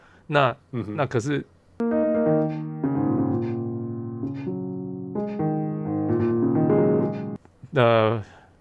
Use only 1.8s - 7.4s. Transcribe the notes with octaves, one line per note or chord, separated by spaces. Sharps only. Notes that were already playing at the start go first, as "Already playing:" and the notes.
Already playing: A#3
D#4
A#3
A#3
D#3
C#3
G#2
A#2
C#3
A#2
C#3
F#3
G#3
D#3
G#2
A#2
A#2
A#2
C#3
D#3
G#3
F#3
G#3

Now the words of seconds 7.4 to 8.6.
呃，